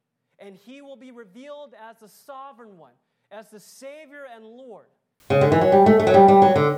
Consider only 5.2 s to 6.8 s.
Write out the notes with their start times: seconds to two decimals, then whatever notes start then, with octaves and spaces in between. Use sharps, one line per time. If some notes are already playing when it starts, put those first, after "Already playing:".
5.30 C#3
5.41 D3
5.52 E3
5.61 F#3
5.72 G3
5.86 A3
6.00 A3
6.07 F#3
6.14 G3
6.28 G3
6.42 F#3
6.56 D3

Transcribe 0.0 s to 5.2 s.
and he will be revealed as the sovereign one, as the Savior and Lord